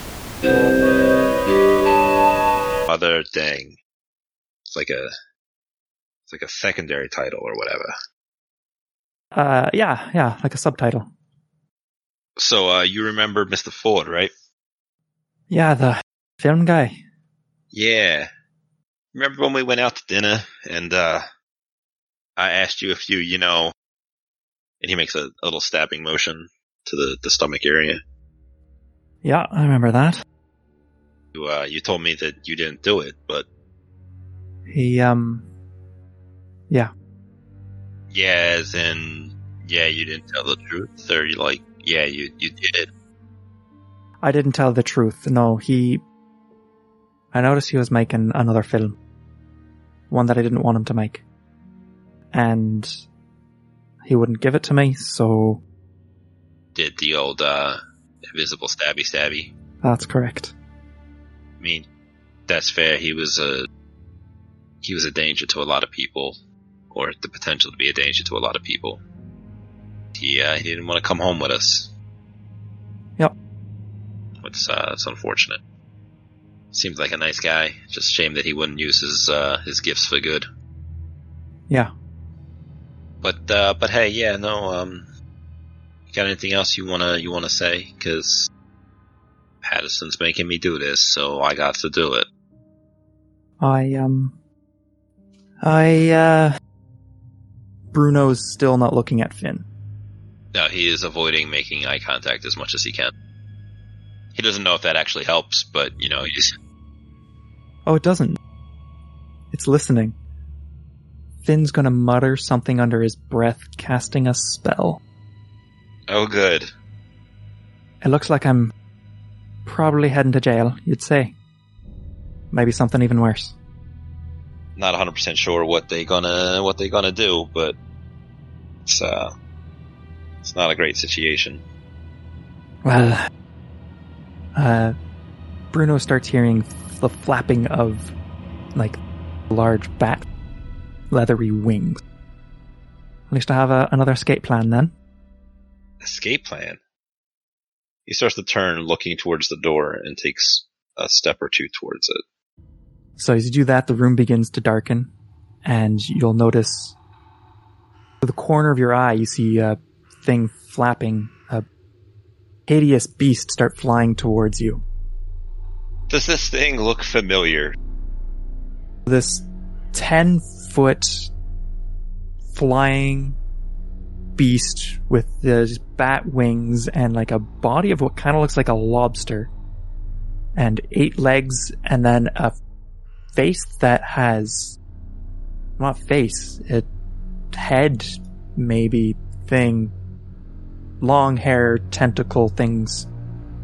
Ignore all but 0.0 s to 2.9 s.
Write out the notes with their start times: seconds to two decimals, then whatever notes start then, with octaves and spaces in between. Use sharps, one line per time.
0.43 C2 B2 D3 B3 C5
0.82 B4 C#5 D#5
1.47 G2 G4
1.85 A5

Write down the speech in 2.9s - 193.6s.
other thing. It's like a it's like a secondary title or whatever. Uh, yeah, yeah, like a subtitle. So, uh, you remember Mr. Ford, right? Yeah, the film guy. Yeah. Remember when we went out to dinner and, uh, I asked you if you, you know, and he makes a, a little stabbing motion to the, the stomach area. Yeah, I remember that. You, uh, you told me that you didn't do it, but He, um, yeah, yeah, as in, yeah, you didn't tell the truth, or you like, yeah, you, you did. I didn't tell the truth. No, he. I noticed he was making another film. One that I didn't want him to make. And he wouldn't give it to me, so Did the old, uh, invisible stabby stabby. that's correct. I mean, that's fair. He was a he was a danger to a lot of people, or the potential to be a danger to a lot of people. He uh, he didn't want to come home with us. Yep. It's uh, it's unfortunate. Seems like a nice guy. Just a shame that he wouldn't use his uh, his gifts for good. Yeah. But uh, but hey, yeah, no. Um, you got anything else you wanna you wanna say? Because Patterson's making me do this, so I got to do it. I, um. I, uh. Bruno's still not looking at Finn. No, he is avoiding making eye contact as much as he can. He doesn't know if that actually helps, but you know, he's Oh, it doesn't. It's listening. Finn's gonna mutter something under his breath, casting a spell. oh good. It looks like I'm probably heading to jail, you'd say. Maybe something even worse. Not 100% sure what they gonna what they gonna do, but it's uh it's not a great situation. Well, uh, Bruno starts hearing the flapping of, like, large bat leathery wings. At least I have a, another escape plan then. Escape plan. He starts to turn, looking towards the door, and takes a step or two towards it. So as you do that, the room begins to darken, and you'll notice to the corner of your eye, you see a thing flapping, a hideous beast start flying towards you. Does this thing look familiar? This 10 foot flying beast with these bat wings and like a body of what kind of looks like a lobster and eight legs and then a face that has not face, a head maybe thing, long hair, tentacle things,